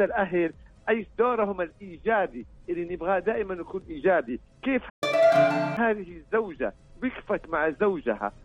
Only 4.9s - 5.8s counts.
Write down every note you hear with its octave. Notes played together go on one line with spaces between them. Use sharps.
D5
E5
F5
D3 F3 C4 G5
A5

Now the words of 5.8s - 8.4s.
هذه الزوجة وقفت مع زوجها